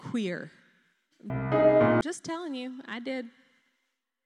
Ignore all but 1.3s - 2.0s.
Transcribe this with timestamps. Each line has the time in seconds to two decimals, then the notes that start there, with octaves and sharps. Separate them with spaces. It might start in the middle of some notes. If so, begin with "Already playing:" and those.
Already playing: C2
1.52 D#4 G#4
1.81 A#2